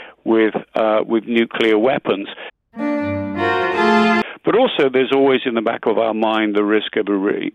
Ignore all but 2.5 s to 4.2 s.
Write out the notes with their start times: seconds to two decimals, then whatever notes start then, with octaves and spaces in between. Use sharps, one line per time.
2.75 A#3 D4
3.03 G2
3.36 F4 F#4 A#4 C5
3.73 A3 F4 G#4 A4 A5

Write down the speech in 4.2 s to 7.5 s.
but also there's always in the back of our mind the risk of a really,